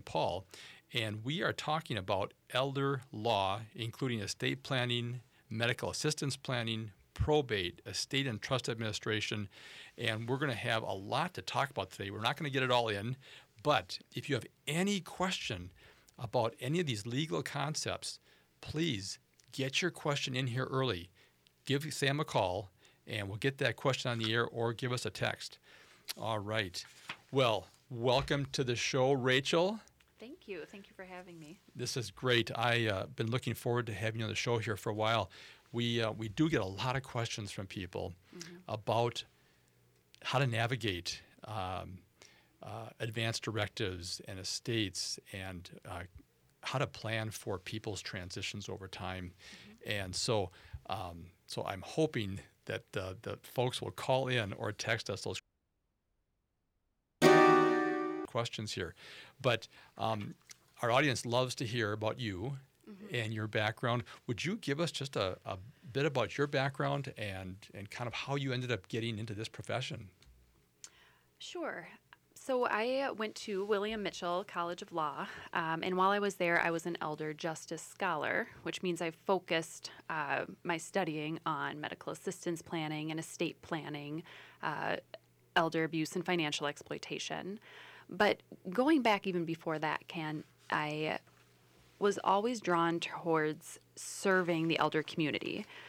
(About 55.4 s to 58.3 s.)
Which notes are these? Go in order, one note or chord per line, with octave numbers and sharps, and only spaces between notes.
D#4 F#4 G4 D5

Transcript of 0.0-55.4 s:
Paul. And we are talking about elder law, including estate planning, medical assistance planning, probate, estate and trust administration, and we're going to have a lot to talk about today. We're not going to get it all in, but if you have any question about any of these legal concepts, please get your question in here early. Give Sam a call, and we'll get that question on the air or give us a text. All right. Well, welcome to the show, Rachel. Thank you. Thank you for having me. This is great. I've uh, been looking forward to having you on the show here for a while we uh, we do get a lot of questions from people mm-hmm. about how to navigate um, uh, advanced directives and estates and uh, how to plan for people's transitions over time. Mm-hmm. And so, um, so I'm hoping that the, the folks will call in or text us those